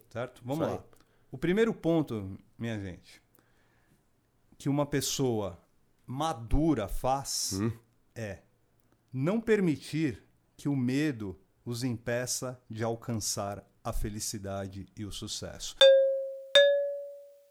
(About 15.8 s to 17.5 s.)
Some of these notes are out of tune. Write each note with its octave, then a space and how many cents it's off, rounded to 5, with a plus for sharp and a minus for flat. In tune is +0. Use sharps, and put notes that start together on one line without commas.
C#5 -45
C#5 +40